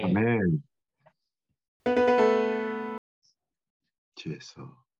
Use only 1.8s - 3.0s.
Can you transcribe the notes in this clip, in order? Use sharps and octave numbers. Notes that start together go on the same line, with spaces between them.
B3 B4
B3 B4
B3 B4
A3 A4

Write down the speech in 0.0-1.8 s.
아멘.